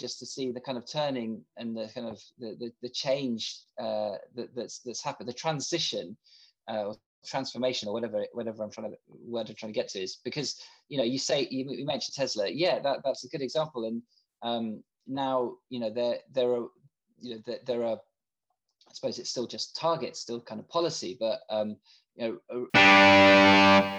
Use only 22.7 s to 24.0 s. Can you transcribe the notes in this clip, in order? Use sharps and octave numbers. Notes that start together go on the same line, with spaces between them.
G3 D4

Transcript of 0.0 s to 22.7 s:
just to see the kind of turning and the kind of the the, the change uh, that, that's that's happened the transition uh, transformation or whatever whatever I'm trying to word I'm trying to get to is because you know you say you, you mentioned Tesla yeah that that's a good example and um, now you know there there are you know there, there are I suppose it's still just targets, still kind of policy, but um, you know,